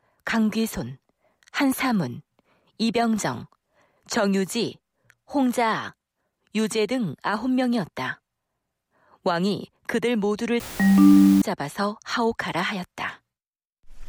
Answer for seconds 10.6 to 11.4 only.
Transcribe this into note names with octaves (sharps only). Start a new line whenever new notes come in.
G3
D4
G3